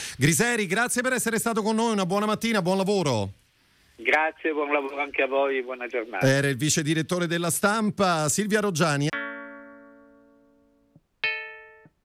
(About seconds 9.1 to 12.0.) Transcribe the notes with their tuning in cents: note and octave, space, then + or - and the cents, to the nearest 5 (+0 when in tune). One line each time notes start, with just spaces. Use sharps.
A3 +30 C#4 +30
A4 +0 D#5 +0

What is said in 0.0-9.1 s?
Griseri, grazie per essere stato con noi, una buona mattina, buon lavoro. Grazie, buon lavoro anche a voi, buona giornata. Era il vice direttore della stampa Silvia Roggiani.